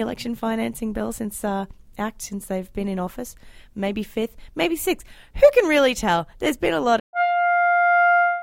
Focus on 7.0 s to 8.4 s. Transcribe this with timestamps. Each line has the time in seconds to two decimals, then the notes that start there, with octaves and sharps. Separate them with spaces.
7.15 F5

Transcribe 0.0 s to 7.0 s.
election financing bill since uh, Act since they've been in office. Maybe fifth, maybe sixth. Who can really tell? There's been a lot